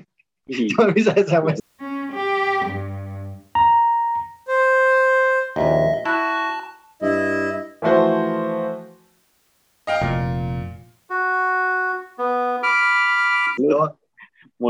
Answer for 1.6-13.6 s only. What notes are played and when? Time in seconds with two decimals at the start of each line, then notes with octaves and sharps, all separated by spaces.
1.78 C#4
2.11 G4
2.64 G2
3.55 A#5
4.48 C5
5.56 A#1 D#2 D#5 E5
6.05 E4 F#4 A5
7.02 G2 E4 D#5
7.82 E3 F3 A3 F#4 C5
9.87 D#5 F5 G5
10.01 F1 A#2
11.10 F#4
12.18 B3
12.63 B5 D6 F6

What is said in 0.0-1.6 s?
Iya. cuma bisa SMS